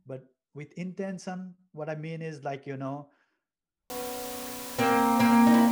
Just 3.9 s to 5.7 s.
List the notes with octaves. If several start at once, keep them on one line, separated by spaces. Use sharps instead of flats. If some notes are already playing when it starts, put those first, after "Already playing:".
Already playing: B3 C#4
A#3 C4
A#3 C4
D#4
E4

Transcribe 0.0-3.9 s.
but with intention what i mean is like you know